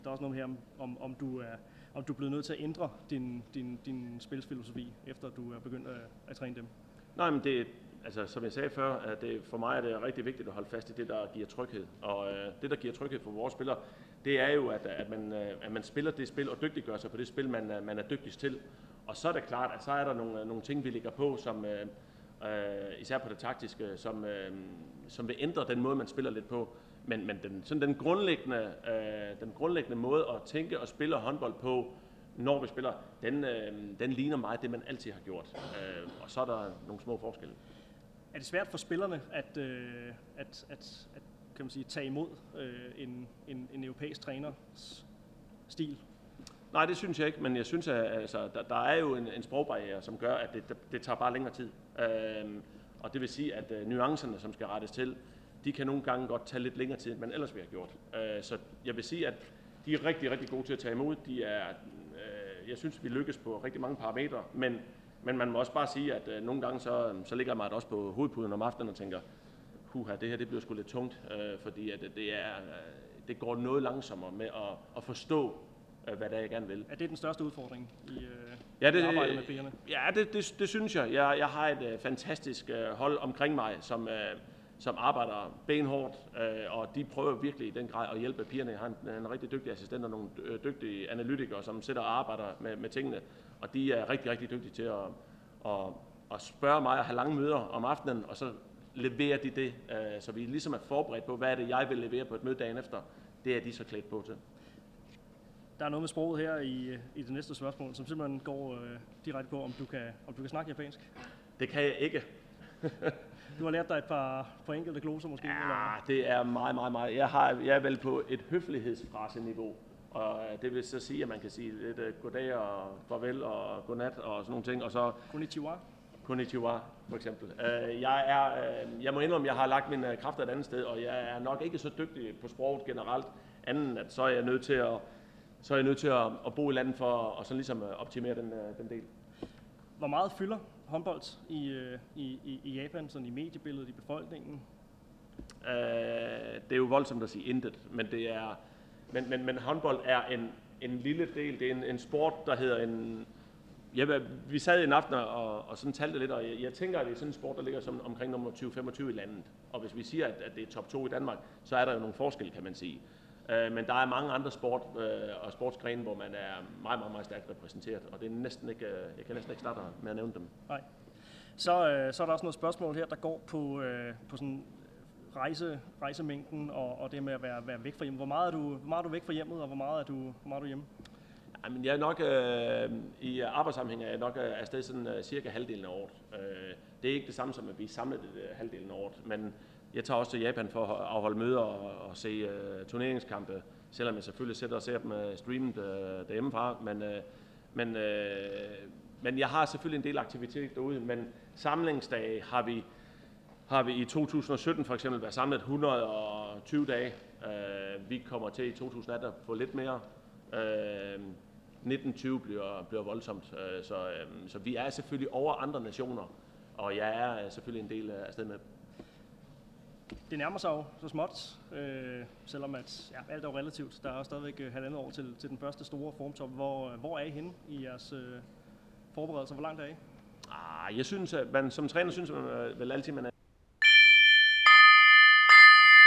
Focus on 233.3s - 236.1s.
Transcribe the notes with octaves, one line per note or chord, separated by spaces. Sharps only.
A6 D7 G7
D#6 A6 C7
D#6 A6 C7